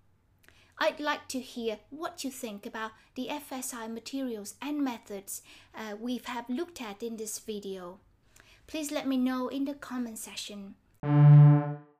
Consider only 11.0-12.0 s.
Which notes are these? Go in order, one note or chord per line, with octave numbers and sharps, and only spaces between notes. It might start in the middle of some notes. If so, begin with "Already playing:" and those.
D3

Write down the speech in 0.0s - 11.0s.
I'd like to hear what you think about the FSI materials and methods uh, we have looked at in this video. Please let me know in the comment section.